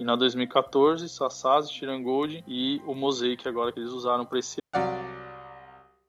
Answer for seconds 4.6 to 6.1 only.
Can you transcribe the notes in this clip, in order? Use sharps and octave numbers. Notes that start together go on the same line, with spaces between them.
C2 F#3 D5 F5 F#5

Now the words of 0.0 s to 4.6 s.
E na 2014, Sassaz, Styrian Gold e o Mosaic agora que eles usaram para esse